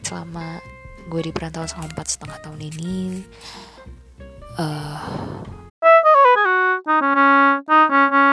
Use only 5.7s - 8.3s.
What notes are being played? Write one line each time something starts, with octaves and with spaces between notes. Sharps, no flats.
E5
D#5
C#5
B4
G#4
F#4
D#4
C#4
C#4
D#4
C#4
C#4